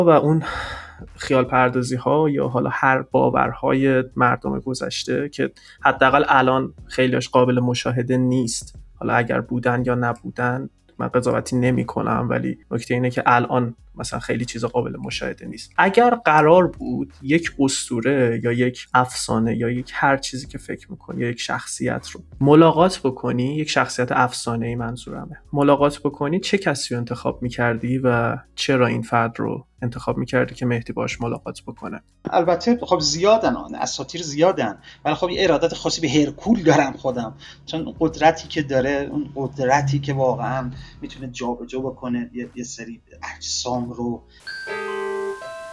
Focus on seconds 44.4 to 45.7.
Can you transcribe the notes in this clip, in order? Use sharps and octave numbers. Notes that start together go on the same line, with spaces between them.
G6 G#6
G#3 G4 A4
C6
E5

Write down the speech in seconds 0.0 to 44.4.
و اون خیال پردازی ها یا حالا هر باورهای مردم گذشته که حداقل الان خیلیش قابل مشاهده نیست. حالا اگر بودن یا نبودن من قضاوتی نمی کنم ولی نکته اینه که الان مثلا خیلی چیز قابل مشاهده نیست. اگر قرار بود یک استوره یا یک افسانه یا یک هر چیزی که فکر می‌کنی یا یک شخصیت رو ملاقات بکنی یک شخصیت افسانه ای منظورمه. ملاقات بکنی چه کسی رو انتخاب می‌کردی و چرا این فرد رو انتخاب می‌کردی که مهدی باش ملاقات بکنه؟ البته خب زیادن آن اساطیر زیادن. ولی خب یه ارادت خاصی به هرکول دارم خودم. چون قدرتی که داره اون قدرتی که واقعا می‌تونه جابجا بکنه یه سری اجسام رو